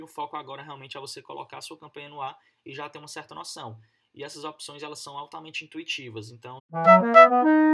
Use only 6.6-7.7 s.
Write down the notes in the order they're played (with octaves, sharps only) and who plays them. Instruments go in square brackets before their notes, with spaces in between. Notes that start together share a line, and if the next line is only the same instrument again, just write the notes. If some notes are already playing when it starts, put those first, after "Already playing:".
[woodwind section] E3
[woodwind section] F#3 [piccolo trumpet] E5
[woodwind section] A#3
[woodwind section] B3 [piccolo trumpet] E5
[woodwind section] B3
D#4